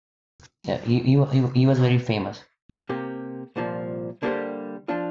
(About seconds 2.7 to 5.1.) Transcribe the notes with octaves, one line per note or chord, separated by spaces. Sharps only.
C3 A#3 G4
C2 A#2 F3
D3 G3 A#3 G4 C5
F3 D4 F4